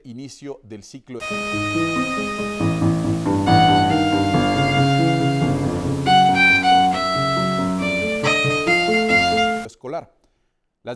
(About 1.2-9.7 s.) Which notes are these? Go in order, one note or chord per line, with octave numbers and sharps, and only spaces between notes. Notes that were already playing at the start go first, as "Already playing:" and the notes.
Already playing: D#5
G#3
G#2
E3
C4
G#3
G#3
A1
A1
A1
G2
A1 F#5
G2
D#3 F5
G2
G1
C#3
C#3
E3
C#3
G1
F2
C#3
F#3 F#5
F#2
G5
F#2
F#5
F#2
F#2 E5
C#3
F#3
F#2
F2 D5
A3
D3 D#5
D3
F3 F5
A3
F2 F5
A3